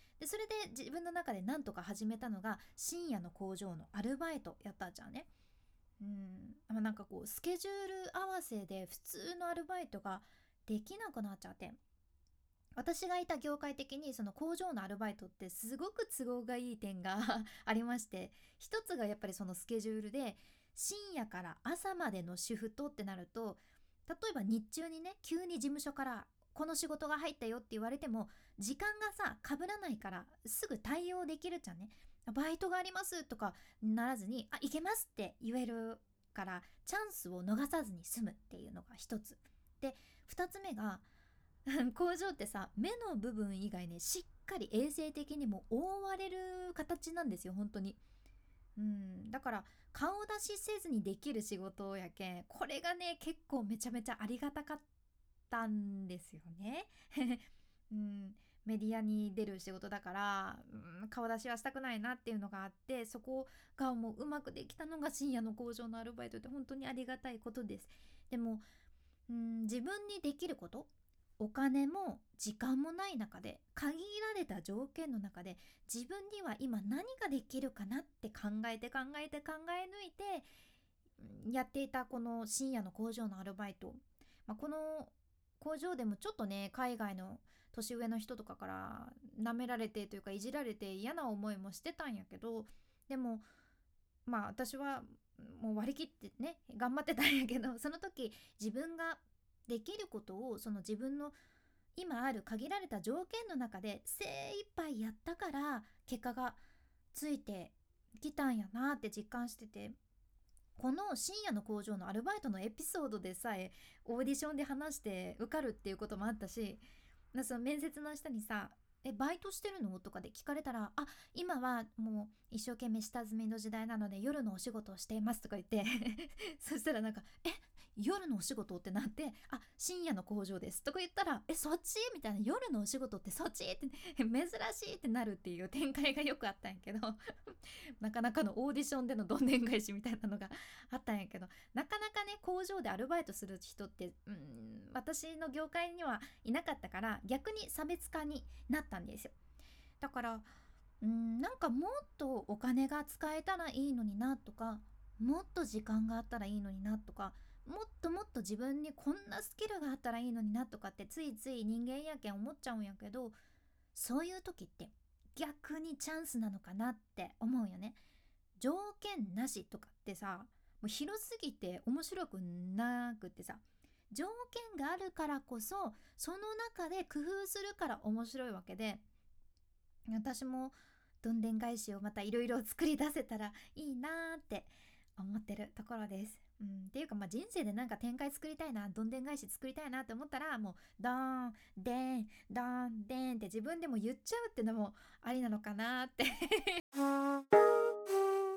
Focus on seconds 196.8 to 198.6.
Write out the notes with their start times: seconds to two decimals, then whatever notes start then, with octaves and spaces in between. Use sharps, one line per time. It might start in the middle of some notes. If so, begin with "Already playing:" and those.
196.94 C#4
197.53 G#4 A#4 D#5
198.08 G4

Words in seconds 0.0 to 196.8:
でそれで自分の中で何とか始めたのが深夜の工場のアルバイトやったじゃんね。うんなんかこうスケジュール合わせで普通のアルバイトができなくなっちゃって私がいた業界的にその工場のアルバイトってすごく都合がいい点が ありまして一つがやっぱりそのスケジュールで深夜から朝までのシフトってなると例えば日中にね急に事務所からこの仕事が入ったよって言われても時間がさ被らないからすぐ対応できるじゃんね。バイトがありますとかならずにあ行けますって言えるからチャンスを逃さずに済むっていうのが一つ。で二つ目が工場ってさ目の部分以外ねしっかり衛生的にも覆われる形なんですよ本当に。うんだから顔出しせずにできる仕事やけんこれがね結構めちゃめちゃありがたかったんですよね。うん、メディアに出る仕事だから、うん、顔出しはしたくないなっていうのがあってそこがもううまくできたのが深夜の工場のアルバイトって本当にありがたいことです。でも、うん、自分にできることお金も時間もない中で限られた条件の中で自分には今何ができるかなって考えて考えて考え抜いてやっていたこの深夜の工場のアルバイト、まあ、この工場でもちょっとね海外の年上の人とかから舐められてというかいじられて嫌な思いもしてたんやけどでもまあ私はもう割り切ってね頑張ってたんやけど その時自分ができることをその自分の今ある限られた条件の中で精一杯やったから結果がついてきたんやなって実感しててこの深夜の工場のアルバイトのエピソードでさえオーディションで話して受かるっていうこともあったしその面接の人にさえバイトしてるの?」とかで聞かれたら「あ今はもう一生懸命下積みの時代なので夜のお仕事をしています」とか言ってそしたらなんか「え夜のお仕事?」ってなって「あ深夜の工場です」とか言ったら「えそっち?」みたいな「夜のお仕事ってそっち?」って 珍しいってなるっていう展開がよくあったんやけどなかなかのオーディションでのどんでん返しみたいなのがあったんやけどなかなかね工場でアルバイトする人ってうん私の業界にはいなかったから逆に差別化になったんですよだからうんなんかもっとお金が使えたらいいのになとかもっと時間があったらいいのになとかもっともっと自分にこんなスキルがあったらいいのになとかってついつい人間やけん思っちゃうんやけどそういう時って逆にチャンスなのかなって思うよね。条件なしとかってさもう広すぎて面白くなくってさ条件があるからこそその中で工夫するから面白いわけで。私もどんでん返しをまたいろいろ作り出せたらいいなーって思ってるところです。うん、っていうかまあ人生でなんか展開作りたいなどんでん返し作りたいなって思ったらもうドーンデンドーンデンって自分でも言っちゃうってのもありなのかなって